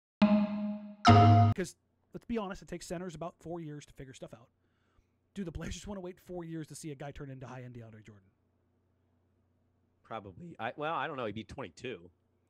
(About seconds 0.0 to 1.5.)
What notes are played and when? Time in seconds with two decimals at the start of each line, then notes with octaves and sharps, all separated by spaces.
0.22 G#3
1.05 G#2 A#3 F5 D#6 E6